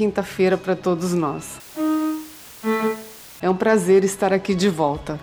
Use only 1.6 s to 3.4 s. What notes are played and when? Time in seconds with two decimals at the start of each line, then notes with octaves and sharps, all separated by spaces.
1.76 D#4
2.64 A3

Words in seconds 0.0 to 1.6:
quinta-feira para todos nós.